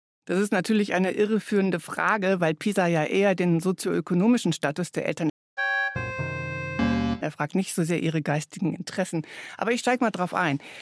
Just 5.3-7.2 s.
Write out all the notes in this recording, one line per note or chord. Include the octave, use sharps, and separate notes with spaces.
C#5 G5
C2 F#2 A#2 C5
F#2 C3 D#3
D#2 B2 G3 A#3 C#4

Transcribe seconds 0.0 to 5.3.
Das ist natürlich eine irreführende Frage, weil PISA ja eher den sozioökonomischen Status der Eltern